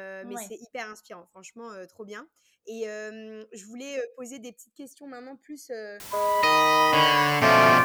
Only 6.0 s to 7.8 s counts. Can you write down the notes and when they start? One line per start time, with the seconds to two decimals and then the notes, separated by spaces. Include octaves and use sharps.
6.13 G#3 B5
6.43 D#3 D#5
6.93 D3 C#5
7.42 B2 F3 A3 C#4 F4 D5 G5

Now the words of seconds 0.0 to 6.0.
mais c'est hyper inspirant. Franchement, trop bien. Et je voulais poser des petites questions maintenant plus